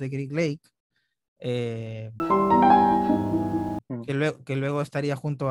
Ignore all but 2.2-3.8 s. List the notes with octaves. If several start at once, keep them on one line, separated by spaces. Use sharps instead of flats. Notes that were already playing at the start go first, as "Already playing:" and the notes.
Already playing: E3 E6
G3 C6
E2 A#5
G5
G3 G#5
E3
G#2
E3
E3